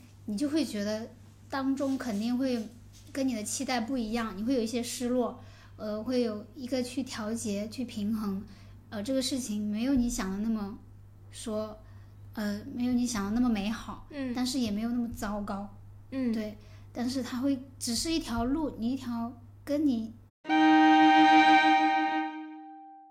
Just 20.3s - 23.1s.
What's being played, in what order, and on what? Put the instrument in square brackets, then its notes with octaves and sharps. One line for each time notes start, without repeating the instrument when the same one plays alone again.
[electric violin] D#4 [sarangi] G5